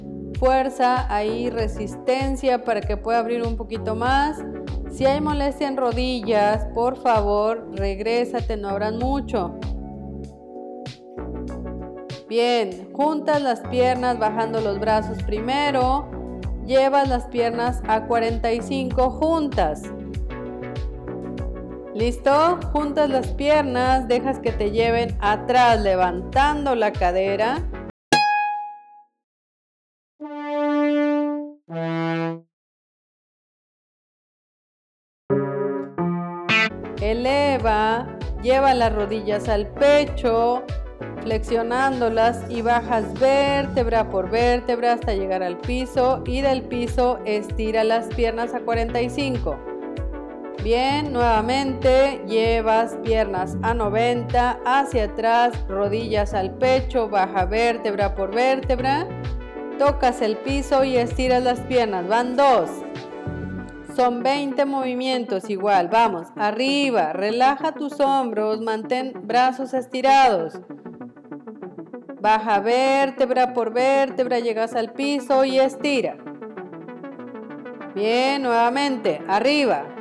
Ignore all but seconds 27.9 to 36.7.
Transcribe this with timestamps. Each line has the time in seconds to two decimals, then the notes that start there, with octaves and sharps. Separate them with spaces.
28.13 G#5
30.23 D4
31.71 E3
35.30 C#3 G3
35.98 F3
36.50 A3